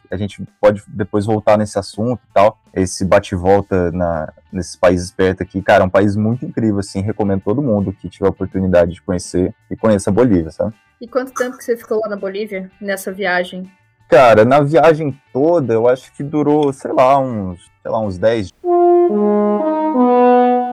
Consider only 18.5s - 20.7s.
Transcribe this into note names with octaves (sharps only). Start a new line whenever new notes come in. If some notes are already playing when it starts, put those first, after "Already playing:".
F4
G#3
D#4
B3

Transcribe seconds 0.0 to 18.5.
A gente pode depois voltar nesse assunto e tal. Esse bate-volta nesses países perto aqui, cara, é um país muito incrível, assim. Recomendo todo mundo que tiver a oportunidade de conhecer e conheça a Bolívia, sabe? E quanto tempo que você ficou lá na Bolívia, nessa viagem? Cara, na viagem toda, eu acho que durou, sei lá, uns, sei lá, uns 10